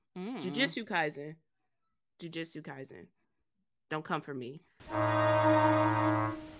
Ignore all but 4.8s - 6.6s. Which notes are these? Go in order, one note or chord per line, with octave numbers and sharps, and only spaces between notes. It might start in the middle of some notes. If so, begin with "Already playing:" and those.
A2 D#4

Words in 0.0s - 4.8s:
Mm. Jujutsu Kaisen. Jujutsu Kaisen. Don't come for me.